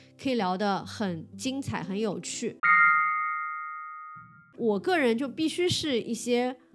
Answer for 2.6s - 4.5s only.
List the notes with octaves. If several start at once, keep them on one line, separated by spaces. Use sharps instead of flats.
D#6 F6 A#6 C7 C#7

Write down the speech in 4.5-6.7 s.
我个人就必须是一些